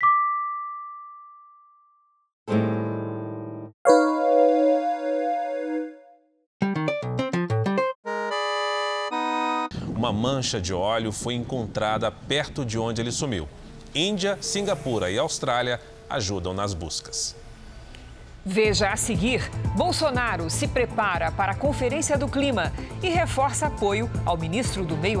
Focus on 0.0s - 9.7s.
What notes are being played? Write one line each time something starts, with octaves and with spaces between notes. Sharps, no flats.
D6 B6
A2 D#3 G3 G#3 C4 A4
D#4 B4 C#5 F5
G3
D#3
D5
B1
C4
F3
A2
G3
C5
G#3 A#4
G#4 D5 B5
B3 D#4 D#6